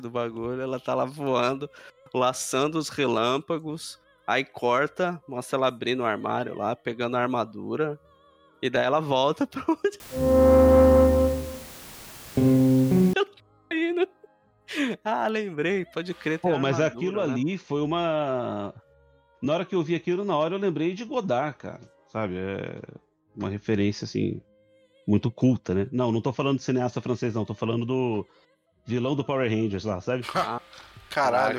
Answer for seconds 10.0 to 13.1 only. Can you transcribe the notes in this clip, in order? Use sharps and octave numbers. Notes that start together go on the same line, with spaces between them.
D#2 C4
C3
F#3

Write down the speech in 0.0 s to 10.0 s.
do bagulho, ela tá lá voando, laçando os relâmpagos, aí corta, mostra ela abrindo o armário lá, pegando a armadura, e daí ela volta pra onde